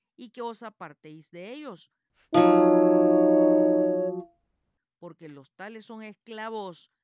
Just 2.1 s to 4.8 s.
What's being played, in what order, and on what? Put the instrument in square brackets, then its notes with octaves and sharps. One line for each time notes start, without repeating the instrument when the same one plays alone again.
[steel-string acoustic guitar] F3 F#3 [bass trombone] D#4 [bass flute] C#5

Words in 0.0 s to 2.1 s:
y que os apartéis de ellos,